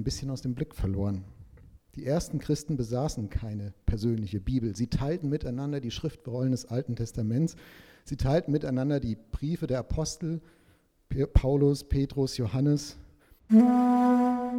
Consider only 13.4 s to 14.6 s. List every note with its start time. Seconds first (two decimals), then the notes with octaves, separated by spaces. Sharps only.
13.50 A3
13.60 B3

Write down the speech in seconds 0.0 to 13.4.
bisschen aus dem Blick verloren. Die ersten Christen besaßen keine persönliche Bibel. Sie teilten miteinander die Schriftrollen des Alten Testaments. Sie teilten miteinander die Briefe der Apostel, Paulus, Petrus, Johannes.